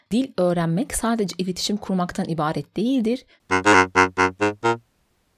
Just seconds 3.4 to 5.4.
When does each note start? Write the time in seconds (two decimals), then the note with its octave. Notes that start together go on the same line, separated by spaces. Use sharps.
3.51 F#2
3.66 G#2
3.74 F#2
3.96 F#2
4.18 F#2
4.41 G#2
4.64 A#2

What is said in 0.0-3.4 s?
Dil öğrenmek sadece iletişim kurmaktan ibaret değildir.